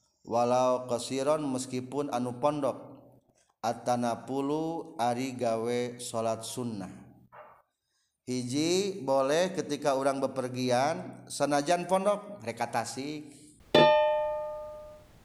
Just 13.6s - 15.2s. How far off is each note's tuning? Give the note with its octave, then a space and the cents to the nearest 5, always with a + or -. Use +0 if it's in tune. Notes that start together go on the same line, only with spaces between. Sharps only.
D#5 -45 A5 +0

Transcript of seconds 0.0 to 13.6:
walau kesiron meskipun anu pondok atanapulu ari gawe salat sunnah. Hiji boleh ketika orang bepergian senajan pondok rekatasi